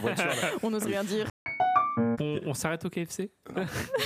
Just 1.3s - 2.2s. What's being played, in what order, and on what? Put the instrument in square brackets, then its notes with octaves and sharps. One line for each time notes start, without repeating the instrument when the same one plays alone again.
[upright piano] C#7
F#5
D6
A#2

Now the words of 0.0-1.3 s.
voiture. là. On n'ose rien dire.